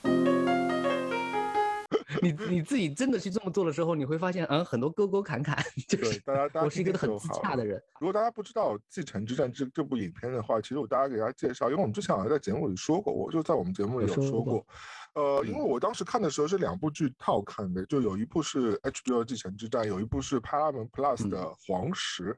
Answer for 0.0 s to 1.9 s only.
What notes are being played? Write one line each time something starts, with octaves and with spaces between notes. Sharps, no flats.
C3 F3 C4 D#5
C#5
F5
D#5
C#5
C5
A#4
G#4
G#4